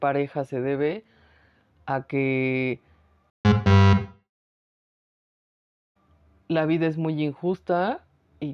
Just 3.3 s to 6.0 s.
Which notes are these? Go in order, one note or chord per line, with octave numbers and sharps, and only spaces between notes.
G#2
G2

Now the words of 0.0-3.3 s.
pareja se debe a que